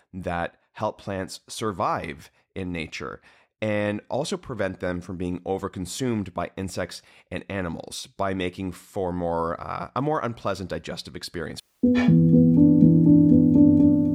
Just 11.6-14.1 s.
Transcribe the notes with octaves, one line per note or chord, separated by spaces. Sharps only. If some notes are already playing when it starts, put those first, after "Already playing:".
B3
E3
B3
D4
E3
D4
B3
D4
D4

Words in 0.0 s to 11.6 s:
that help plants survive in nature and also prevent them from being overconsumed by insects and animals by making for more uh, a more unpleasant digestive experience.